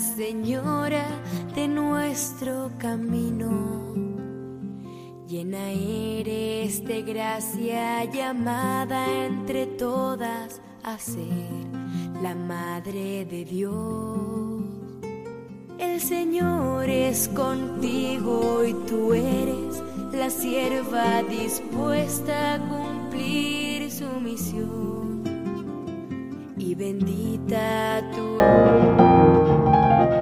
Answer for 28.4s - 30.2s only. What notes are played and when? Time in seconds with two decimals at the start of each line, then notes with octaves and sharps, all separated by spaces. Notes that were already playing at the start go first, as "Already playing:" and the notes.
Already playing: C2 F3 G#3 C5 D5 D#5 G#5
28.49 A#2
28.66 A#3
28.82 F2
28.98 F2 G5
29.16 D#3
29.32 D#3
29.50 D2
29.65 D2 G5
29.73 G#5
29.83 C3 G5
29.90 F5
29.98 F3 D#5